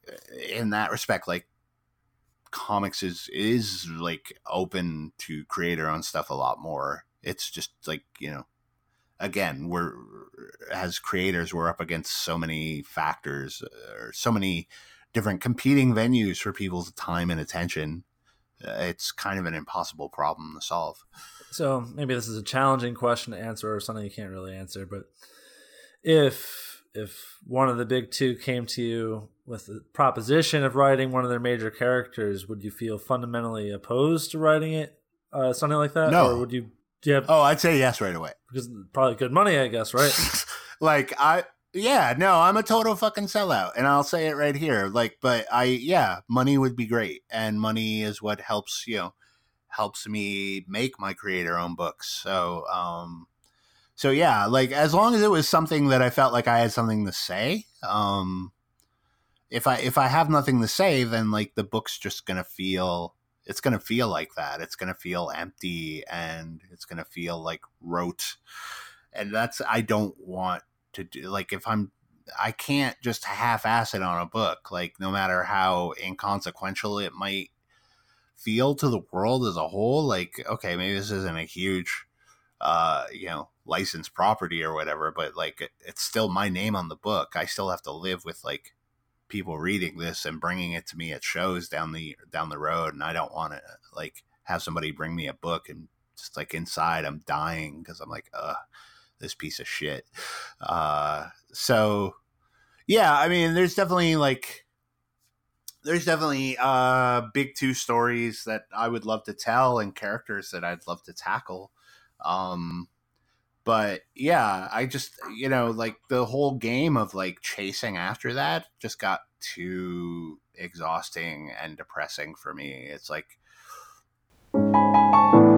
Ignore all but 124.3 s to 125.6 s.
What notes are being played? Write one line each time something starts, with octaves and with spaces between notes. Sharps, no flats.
G#2 G#3 C#4
G#5 B5
G#5 B5
A5 C#6
A2 E3 B3 D4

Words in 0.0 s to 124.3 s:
in that respect, like comics is is like open to creator own stuff a lot more. It's just like you know again we're as creators we're up against so many factors uh, or so many different competing venues for people's time and attention uh, it's kind of an impossible problem to solve So maybe this is a challenging question to answer or something you can't really answer, but if if one of the big two came to you with the proposition of writing one of their major characters, would you feel fundamentally opposed to writing it? Uh, something like that? No. Or would you do you have oh i'd say yes right away because probably good money, I guess, right? like i yeah no i'm a total fucking sellout and i'll say it right here like but i yeah money would be great and money is what helps you know helps me make my creator own books so um so yeah, like as long as it was something that I felt like I had something to say, um, if I if I have nothing to say, then like the book's just gonna feel it's gonna feel like that. It's gonna feel empty and it's gonna feel like rote, and that's I don't want to do. Like if I'm I can't just half ass it on a book. Like no matter how inconsequential it might feel to the world as a whole. Like okay, maybe this isn't a huge uh, you know, licensed property or whatever, but like it, it's still my name on the book. I still have to live with like people reading this and bringing it to me at shows down the down the road, and I don't want to like have somebody bring me a book and just like inside I'm dying because I'm like, uh, this piece of shit. Uh, so yeah, I mean, there's definitely like there's definitely uh big two stories that I would love to tell and characters that I'd love to tackle. Um, but yeah, I just you know like the whole game of like chasing after that just got too exhausting and depressing for me. It's like